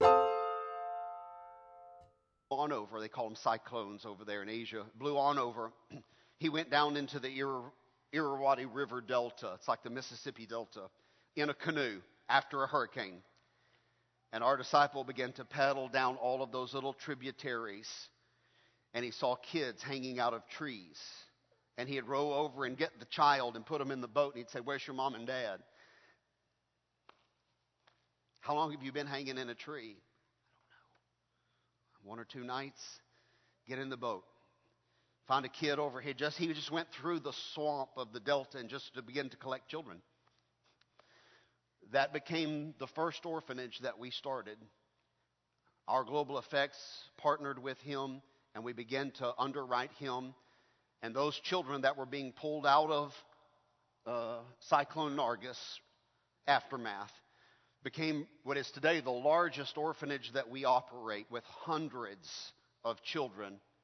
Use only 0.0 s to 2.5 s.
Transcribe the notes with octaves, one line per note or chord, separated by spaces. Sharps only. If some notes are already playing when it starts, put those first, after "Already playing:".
A4 C5 F5 A5 D#6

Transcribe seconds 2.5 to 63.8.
on over. They call them cyclones over there in Asia. Blew on over. he went down into the Irrawaddy River Delta. It's like the Mississippi Delta in a canoe after a hurricane. And our disciple began to paddle down all of those little tributaries. And he saw kids hanging out of trees. And he'd row over and get the child and put him in the boat. And he'd say, Where's your mom and dad? How long have you been hanging in a tree? I don't know. One or two nights. Get in the boat. Found a kid over here. Just he just went through the swamp of the delta and just to begin to collect children. That became the first orphanage that we started. Our Global Effects partnered with him, and we began to underwrite him. And those children that were being pulled out of uh, Cyclone Nargis aftermath became what is today the largest orphanage that we operate with hundreds of children